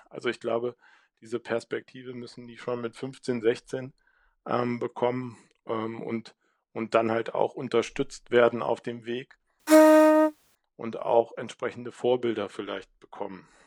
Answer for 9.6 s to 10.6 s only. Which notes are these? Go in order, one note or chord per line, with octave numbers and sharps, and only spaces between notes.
D#4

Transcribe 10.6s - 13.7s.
und auch entsprechende Vorbilder vielleicht bekommen.